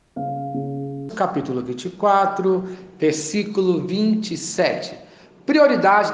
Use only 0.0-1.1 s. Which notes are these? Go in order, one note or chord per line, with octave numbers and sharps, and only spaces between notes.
C#3 F5
C#3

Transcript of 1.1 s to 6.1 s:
capítulo 24, versículo 27. Prioridade